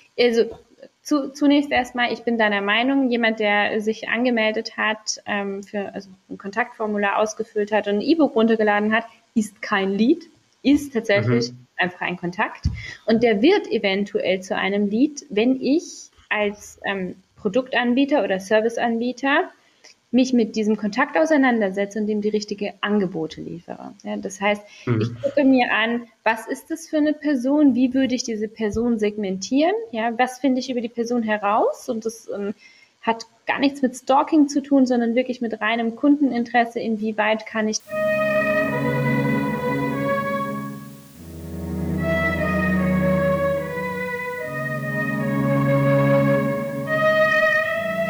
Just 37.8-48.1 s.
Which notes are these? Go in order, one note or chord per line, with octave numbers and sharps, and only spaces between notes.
D#2 C#3 G#3 D#5
B4
B4
C#5
E2 D#3 F#3
E5
D#5
C#5
B4
D#2 C#3 G#3 D#5
D#5
C#5
D#5
F#2 D#3 G#3 E5